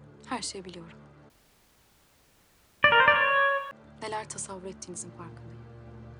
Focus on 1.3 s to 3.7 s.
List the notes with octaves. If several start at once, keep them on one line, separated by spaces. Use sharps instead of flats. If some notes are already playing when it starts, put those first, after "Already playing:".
D5
A#4
C5
D5
C#5